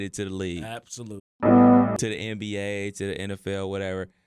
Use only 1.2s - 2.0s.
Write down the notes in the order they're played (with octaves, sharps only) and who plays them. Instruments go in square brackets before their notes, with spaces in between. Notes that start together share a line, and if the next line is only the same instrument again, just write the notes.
[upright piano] A1 A2 G3 [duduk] B3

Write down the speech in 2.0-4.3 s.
to the NBA, to the NFL, whatever.